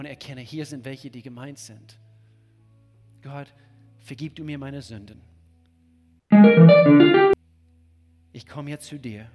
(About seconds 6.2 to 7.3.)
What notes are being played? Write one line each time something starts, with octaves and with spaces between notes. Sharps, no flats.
G#3
A#4
E3
D5
D3
F4
G4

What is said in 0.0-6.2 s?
erkenne, hier sind welche, die gemeint sind. Gott, vergib du mir meine Sünden.